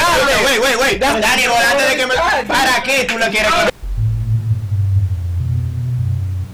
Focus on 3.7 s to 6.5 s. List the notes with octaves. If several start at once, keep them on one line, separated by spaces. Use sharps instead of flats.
F#1
A2
A#2
G2
F2
B2
F#2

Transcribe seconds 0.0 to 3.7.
Wait, wait. Déjame- Dani, volante de que me... ¿Para qué tú lo quieres conocer?